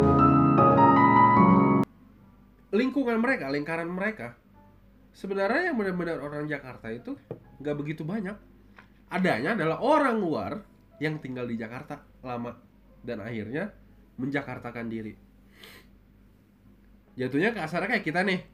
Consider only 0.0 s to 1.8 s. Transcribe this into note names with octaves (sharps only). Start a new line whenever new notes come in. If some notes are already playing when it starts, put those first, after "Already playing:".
Already playing: E2 C#3 G#3 D#6
E6
A#2 G#3 C#4 D#6
A#5
B5
B5
C#2 C#3 F#3 C#6
C#6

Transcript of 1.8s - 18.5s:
lingkungan mereka lingkaran mereka sebenarnya yang benar-benar orang Jakarta itu nggak begitu banyak. Adanya adalah orang luar yang tinggal di Jakarta lama dan akhirnya menjakartakan diri. Jatuhnya kasarnya kayak kita nih.